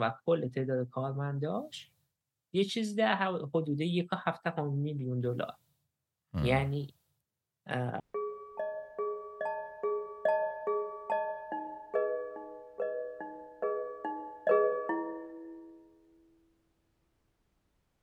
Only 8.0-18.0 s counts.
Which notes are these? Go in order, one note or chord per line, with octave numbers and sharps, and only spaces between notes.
G#4
D#5 A5
G#4
D#5 A5
G#4
D#5 A5
G#4
D#5 A5
D#4
G#4 B4 D#5
D#4
G#4 B4 D#5
D#4
G#4 B4 D#5
D#4
G#4 B4 D#5
E4